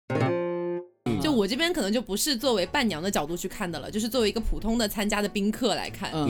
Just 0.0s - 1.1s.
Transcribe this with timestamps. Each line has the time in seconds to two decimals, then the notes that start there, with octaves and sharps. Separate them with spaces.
0.10 C3
0.15 D#3
0.20 C3
0.26 F3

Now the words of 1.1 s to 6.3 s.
就我这边可能就不是作为伴娘的角度去看的了，就是作为一个普通的参加的宾客来看，